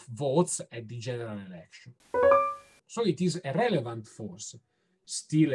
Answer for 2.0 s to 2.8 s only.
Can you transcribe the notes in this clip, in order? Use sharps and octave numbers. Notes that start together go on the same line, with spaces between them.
B4
C#5
D6